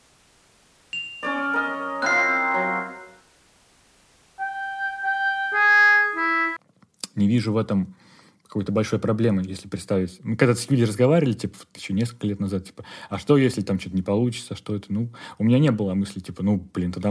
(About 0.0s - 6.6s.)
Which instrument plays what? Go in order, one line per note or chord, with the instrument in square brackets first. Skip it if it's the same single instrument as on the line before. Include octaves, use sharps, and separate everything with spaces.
[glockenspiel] F7
[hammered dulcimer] C#4 C#5 D5
A#4 D#5
[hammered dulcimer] C4 E4 F4 [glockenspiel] F#6 C7
[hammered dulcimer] F#3
[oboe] G5
G5
G#4
E4